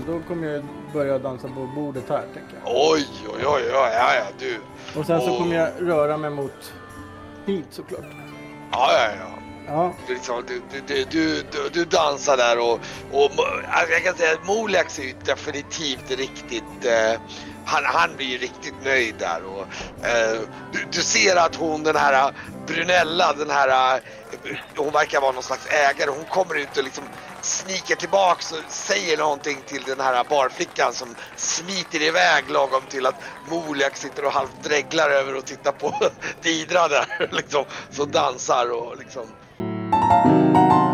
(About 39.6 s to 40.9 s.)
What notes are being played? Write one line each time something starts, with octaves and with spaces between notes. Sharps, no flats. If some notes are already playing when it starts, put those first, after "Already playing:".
Already playing: A2 F#3
A5
A#5
F5 A5
C3 D#3 F#3
F#5 A#5
A5 C6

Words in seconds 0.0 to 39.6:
Då kommer jag börja dansa på bordet här tänker jag. Oj, oj, oj, oj, ja, ja, du. Och sen så Åh. kommer jag röra mig mot hit såklart. Ja, ja, ja. Ja, Du, liksom, du, du, du, du, du, dansar där och, och alltså jag kan säga att Molax är ju definitivt riktigt, eh, han, han blir ju riktigt nöjd där och eh, du, du ser att hon den här eh, Brunella, den här, eh, hon verkar vara någon slags ägare, hon kommer ut och liksom sniker tillbaks och säger någonting till den här barflickan som smiter iväg lagom till att Moliak sitter och halvt dreglar över och tittar på Didra där liksom, som dansar och liksom